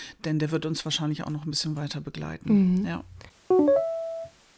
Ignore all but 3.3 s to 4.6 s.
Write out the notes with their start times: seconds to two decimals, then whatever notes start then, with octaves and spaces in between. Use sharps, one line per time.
3.50 F#4
3.59 D4
3.68 C#5
3.76 E5